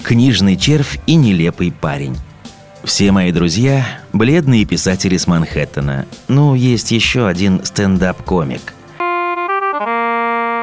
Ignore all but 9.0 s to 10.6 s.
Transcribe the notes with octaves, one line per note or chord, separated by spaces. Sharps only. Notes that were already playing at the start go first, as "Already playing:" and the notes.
Already playing: F4
F4
G4
G4
D4
G#3
A#3